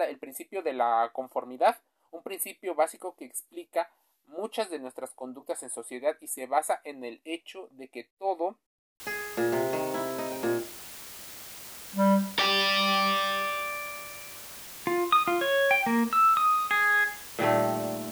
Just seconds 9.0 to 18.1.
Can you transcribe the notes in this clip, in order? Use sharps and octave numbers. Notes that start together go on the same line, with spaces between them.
G#4
A#2
C3
D#3
E4
D#4
G5
A#2
G3
D5 G5
F4
D#6
F4
C#5
G5
A#3
E6
D#6
G#4
A#2 D#3 G3 A3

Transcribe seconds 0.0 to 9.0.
el principio de la conformidad, un principio básico que explica muchas de nuestras conductas en sociedad y se basa en el hecho de que todo